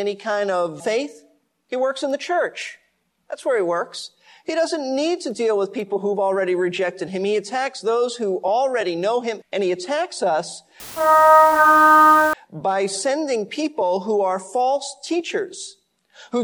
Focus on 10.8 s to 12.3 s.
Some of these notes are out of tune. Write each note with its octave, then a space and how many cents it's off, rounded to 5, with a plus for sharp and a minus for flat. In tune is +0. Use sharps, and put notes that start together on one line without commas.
D#4 +10
D#4 -15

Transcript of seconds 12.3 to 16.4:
by sending people who are false teachers, who